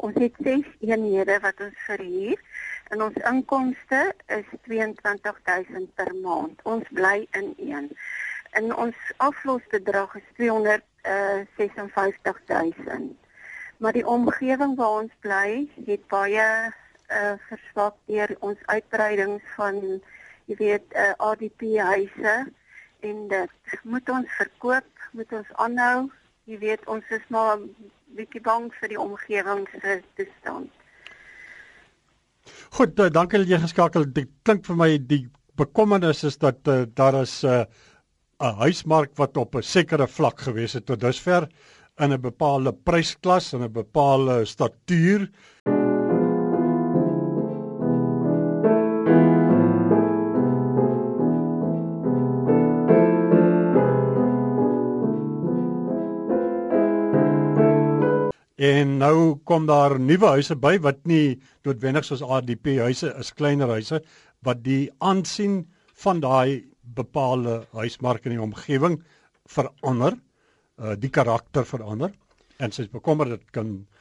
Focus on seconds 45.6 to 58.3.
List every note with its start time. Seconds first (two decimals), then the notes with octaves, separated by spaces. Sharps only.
45.66 B2 G#3 D4
46.09 F3 G#3 B3 F4
46.51 E3 B3 F4 G#4
46.93 D3 F3 G#3 C4 E4
47.36 A3 C4 G#4 C5
47.79 C3 E3 G#3 B3
48.21 E3 G#3 D4
48.63 A3 E4 A4
49.06 E3 G#3 B3 F4
49.49 A2 F3 B3
49.91 A3 E4 G#4
50.34 C3 G#3 B3
50.76 B2 A3 C4 G#4 C5
51.18 E3 B3 D4 G#4
51.61 E3 A3 C4
52.03 C3 G#3 B3
52.46 E3 B3 D4 A4
52.88 F3 A3 E4 A4 C5
53.31 F3 A3 D4
53.73 C3 G#3 C4 G#4 B4
54.16 C3 G#3 B3
54.58 B2 B3 D4 G#4
55.00 D3 A3 E4
55.43 F3 G#3 B3
55.86 G#3 C4 E4
56.28 A3 C4 F4 B4
56.70 G#3 C4 E4
57.13 D3 G#3 C4 E4
57.56 D3 A3 E4 A4
57.97 G#3 D4 G#4 B4